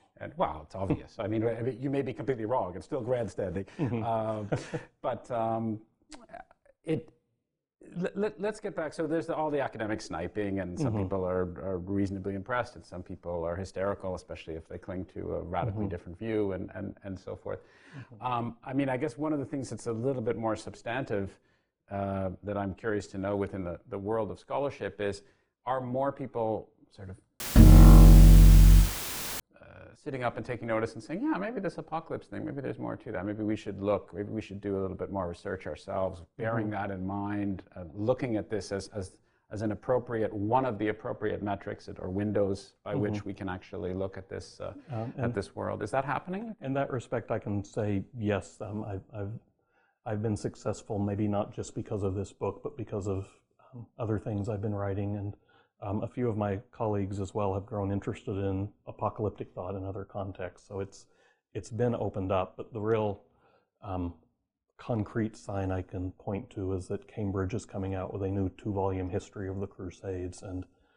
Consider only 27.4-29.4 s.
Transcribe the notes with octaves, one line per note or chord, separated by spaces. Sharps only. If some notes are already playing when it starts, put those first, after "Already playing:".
F#1 D#3